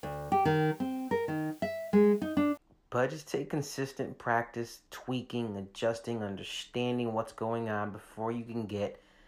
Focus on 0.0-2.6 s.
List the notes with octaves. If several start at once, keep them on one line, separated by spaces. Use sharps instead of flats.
D2
G4
D#3
C4
A#4
D#3
E5
G#3
D#4
D4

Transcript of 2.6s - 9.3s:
but just take consistent practice tweaking adjusting understanding what's going on before you can get